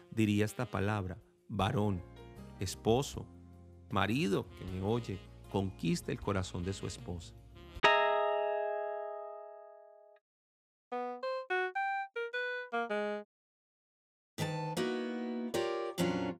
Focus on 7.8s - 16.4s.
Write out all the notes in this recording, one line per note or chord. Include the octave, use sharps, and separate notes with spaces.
G#4 D#5 E5 A#5
B3
C5
F#4
G5
A#4
B4
A#3
G#3
D2 D#3 B4 C#5 A5
A#3 B3 D#4 E4 F#4
F4 G4 A#4 C#5 D5
F2 A#2 F#3 C#4 D4 F4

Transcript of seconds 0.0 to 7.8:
Diría esta palabra, varón, esposo, marido que me oye, conquista el corazón de su esposa.